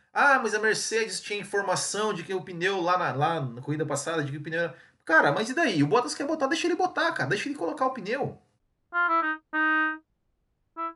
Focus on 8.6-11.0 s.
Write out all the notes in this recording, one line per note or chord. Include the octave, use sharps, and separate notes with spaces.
F4
E4
D#4
D#4
E4